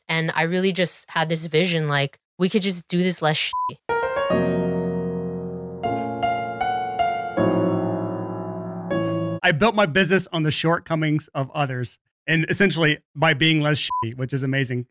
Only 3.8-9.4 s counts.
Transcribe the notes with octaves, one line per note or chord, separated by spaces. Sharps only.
A#4
C5
C#5
F2 C3 F#3 A#3 D#5
A#2 A3 C#4 F4 F5
F5
F#5
F5
A#1 A2 F#3 C4 D#4 C#5
A1 A2 F3 C#5